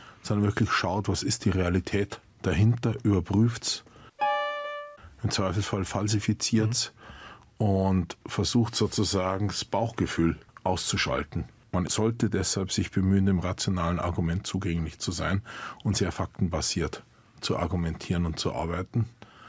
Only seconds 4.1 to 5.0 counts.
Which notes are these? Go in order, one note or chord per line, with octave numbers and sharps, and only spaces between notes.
D5 G#5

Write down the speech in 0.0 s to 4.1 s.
sondern wirklich schaut, was ist die Realität dahinter, überprüft es,